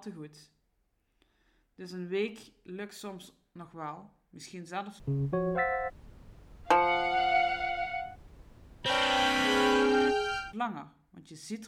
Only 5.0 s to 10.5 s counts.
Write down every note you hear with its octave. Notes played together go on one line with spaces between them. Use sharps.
C#3
F3 F#4 C#5
C5 F5 F#5 E6 A6 B6
F3 F5 F#5
C4 D4 B4 C#5 G5 B5 F6 G6
G#4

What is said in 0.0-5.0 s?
te goed. Dus een week lukt soms nog wel, misschien zelfs